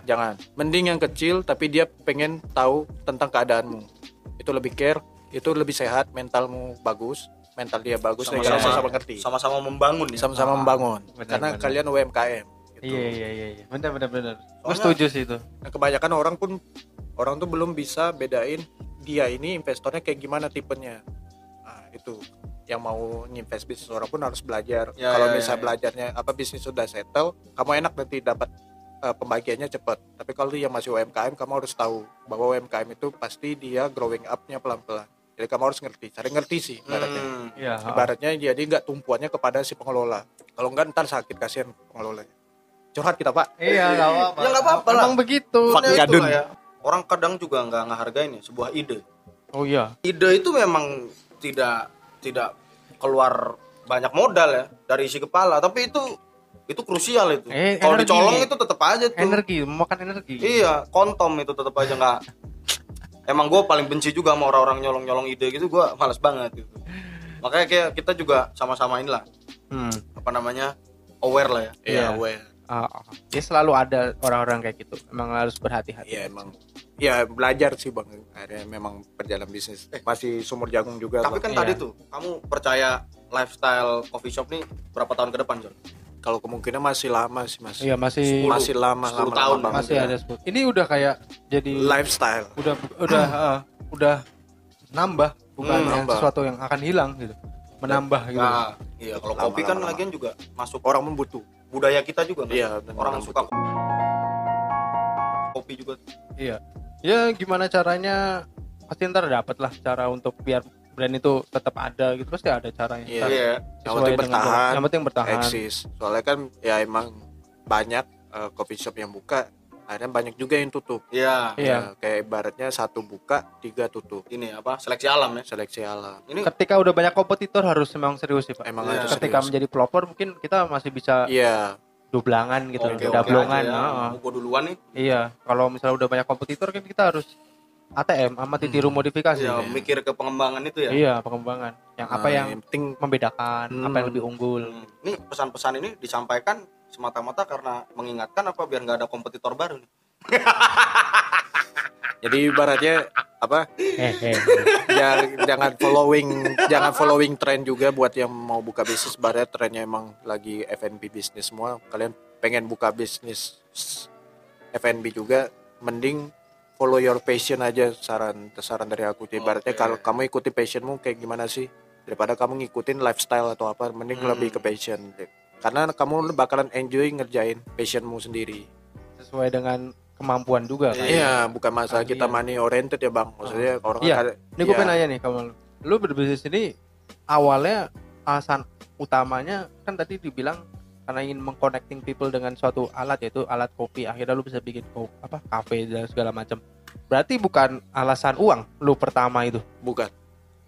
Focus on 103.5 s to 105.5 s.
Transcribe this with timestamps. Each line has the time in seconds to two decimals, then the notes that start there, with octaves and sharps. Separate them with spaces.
103.51 A#2 F3 C#4 G#5 C#6
103.75 F5 A#5
103.89 G#5
103.99 F5 A#5
104.23 F5 A#5
104.46 F5 A#5
104.70 G#5 C#6
104.94 F5 A#5
105.17 G#5 C#6
105.34 C#6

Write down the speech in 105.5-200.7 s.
kopi juga Iya. Ya gimana caranya pasti ntar dapat lah cara untuk biar brand itu tetap ada gitu pasti ada caranya. Iya. Ntar iya yang penting bertahan Yang penting bertahan. eksis soalnya kan ya emang banyak eh, coffee shop yang buka akhirnya banyak juga yang tutup iya Iya. Ya, kayak ibaratnya satu buka tiga tutup ini apa seleksi alam ya seleksi alam ini Ketika udah banyak kompetitor harus memang serius sih Pak. emang Iya. harus Ketika serius. menjadi pelopor mungkin kita masih bisa iya dublangan gitu, oke dablongan. aja ya. heeh. Aku duluan nih Iya, kalau misalnya udah banyak kompetitor kan kita harus ATM sama tiru modifikasi. ya mikir ke pengembangan itu ya Iya, pengembangan. Yang apa Nah, yang penting membedakan, Hmm. apa yang lebih unggul. Hmm. ini pesan-pesan ini disampaikan semata-mata karena mengingatkan apa biar nggak ada kompetitor baru nih jadi ibaratnya apa jangan, jangan following jangan following tren juga buat yang mau buka bisnis barat trennya emang lagi F&B bisnis semua kalian pengen buka bisnis F&B juga mending follow your passion aja saran saran dari aku ibaratnya Oke. kalau kamu ikuti passionmu kayak gimana sih daripada kamu ngikutin lifestyle atau apa mending Hmm. lebih ke passion karena kamu bakalan enjoy ngerjain passionmu sendiri Sesuai dengan kemampuan juga kan. iya bukan masalah kita Iya. money oriented ya bang maksudnya orang Iya. kan- Ini gue iya. pengen nanya nih kamu. Lu berbisnis ini awalnya alasan utamanya kan tadi dibilang karena ingin mengconnecting people dengan suatu alat yaitu alat kopi. Akhirnya lu bisa bikin ko- apa kafe dan segala macam. Berarti bukan alasan uang lu pertama itu? Bukan.